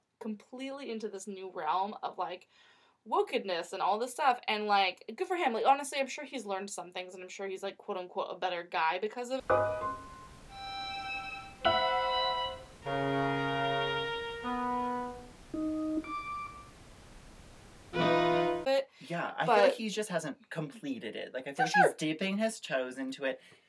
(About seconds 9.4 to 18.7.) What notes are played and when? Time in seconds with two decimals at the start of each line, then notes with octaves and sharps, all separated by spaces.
9.50 B4 D#5 G#5 D6 D#6 F#6
9.81 C6
10.53 G5 E6
11.65 C5 E5 F#5 B5 F#6
12.85 C#3 A#4
14.45 B3
15.54 D#4
16.04 D6
17.94 E3 D#4 F4 B4